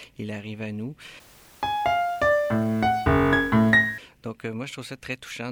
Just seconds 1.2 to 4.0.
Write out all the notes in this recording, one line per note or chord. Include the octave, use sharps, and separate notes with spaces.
G#5
F5
D5
A2
F#5
F#1
G#6
A2
A#6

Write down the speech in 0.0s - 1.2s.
il arrive à nous.